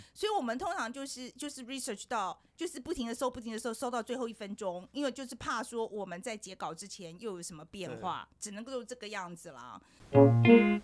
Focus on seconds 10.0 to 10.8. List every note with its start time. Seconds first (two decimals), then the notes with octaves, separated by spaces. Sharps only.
10.15 A#2 C#3
10.45 G#3 A#3 F4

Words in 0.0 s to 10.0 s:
所以我们通常就是就是 research 到，就是不停的搜。不停的时候收到最后一分钟，因为就是怕说我们在截稿之前又有什么变化，只能够这个样子啦。